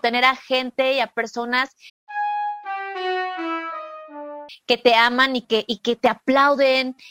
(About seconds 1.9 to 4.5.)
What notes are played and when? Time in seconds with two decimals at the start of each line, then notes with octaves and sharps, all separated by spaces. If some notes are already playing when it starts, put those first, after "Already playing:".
2.09 G#5
2.64 G4
2.95 F#4
3.37 E4
3.72 D#5
4.10 D4